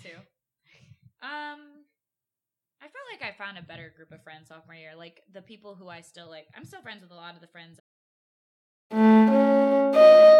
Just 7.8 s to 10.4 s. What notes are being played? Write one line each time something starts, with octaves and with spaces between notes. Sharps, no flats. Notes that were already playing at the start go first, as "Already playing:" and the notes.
A3
C#4
D#5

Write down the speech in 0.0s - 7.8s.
to. Um, I felt like I found a better group of friends sophomore year. Like the people who I still like. I'm still friends with a lot of the friends